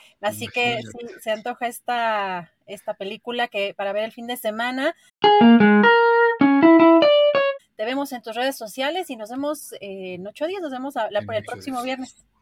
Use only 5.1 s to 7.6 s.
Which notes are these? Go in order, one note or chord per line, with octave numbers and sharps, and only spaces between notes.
G#4
A#3
G#3
A#4
C#4
E4
E4
D5
C#5